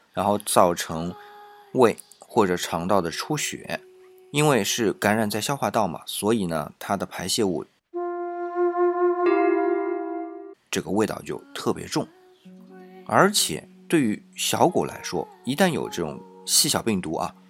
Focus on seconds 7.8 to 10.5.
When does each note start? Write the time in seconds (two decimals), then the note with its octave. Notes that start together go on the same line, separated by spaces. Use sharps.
7.94 F4
9.26 E4 G4 F5